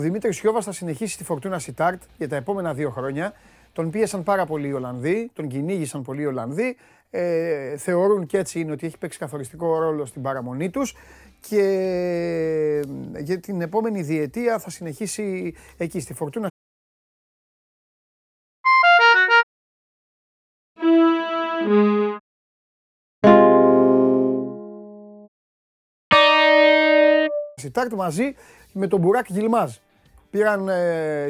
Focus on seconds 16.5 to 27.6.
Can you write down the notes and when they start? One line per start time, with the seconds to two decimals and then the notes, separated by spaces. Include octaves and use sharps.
18.65 C6
18.83 F5
19.00 A#4
19.15 F#4
19.29 A#4
20.83 E4
21.68 G#3
23.24 C3 G#3 F4
26.12 D#4 D5